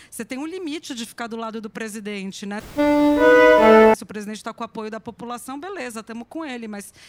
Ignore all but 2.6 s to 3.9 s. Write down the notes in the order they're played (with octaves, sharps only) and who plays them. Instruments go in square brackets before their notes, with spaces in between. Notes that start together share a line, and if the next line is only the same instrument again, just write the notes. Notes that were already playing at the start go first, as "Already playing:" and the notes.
[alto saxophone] D4
[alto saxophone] D#4 [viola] B4
[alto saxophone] A3 [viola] A4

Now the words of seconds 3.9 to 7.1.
Se o presidente está com o apoio da população, beleza, estamos com ele, mas